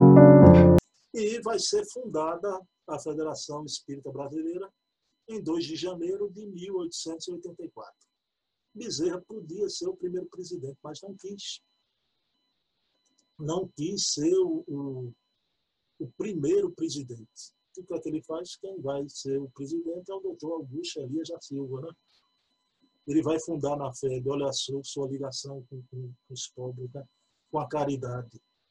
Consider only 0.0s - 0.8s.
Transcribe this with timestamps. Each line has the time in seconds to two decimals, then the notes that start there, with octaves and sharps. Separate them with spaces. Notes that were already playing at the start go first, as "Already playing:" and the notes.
Already playing: C#3 F#3 A#3
0.16 D4
0.42 F2